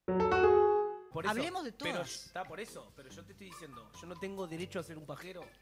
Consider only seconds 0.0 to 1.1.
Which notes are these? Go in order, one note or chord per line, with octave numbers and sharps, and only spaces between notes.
F#3
A4
F#4
G#4